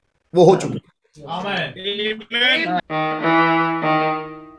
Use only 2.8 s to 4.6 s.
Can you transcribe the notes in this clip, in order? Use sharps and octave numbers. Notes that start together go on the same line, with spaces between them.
D#3
E3
D#3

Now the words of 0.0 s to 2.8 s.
वो हो चुकी। Amen.